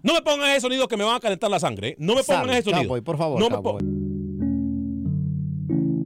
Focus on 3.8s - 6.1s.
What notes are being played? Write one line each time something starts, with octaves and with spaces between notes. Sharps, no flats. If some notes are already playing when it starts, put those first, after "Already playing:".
Already playing: E2 D3 G3 D4 F#4
E2 B2 A3 C#4
F#2 D3 F#3
C#3 E3 A3 C#4 E4